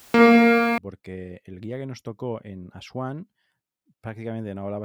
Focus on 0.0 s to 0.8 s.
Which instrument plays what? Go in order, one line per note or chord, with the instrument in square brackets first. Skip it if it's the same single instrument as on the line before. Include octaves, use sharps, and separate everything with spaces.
[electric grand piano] A#3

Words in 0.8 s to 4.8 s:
porque el guía que nos tocó en Asuán prácticamente no hablaba